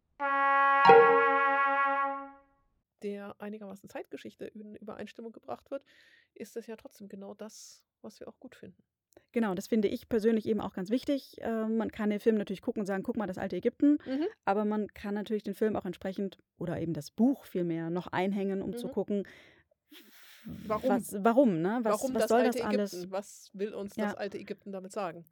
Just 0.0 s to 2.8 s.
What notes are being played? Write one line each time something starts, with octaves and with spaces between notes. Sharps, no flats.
C#4
A#4 G5 A#5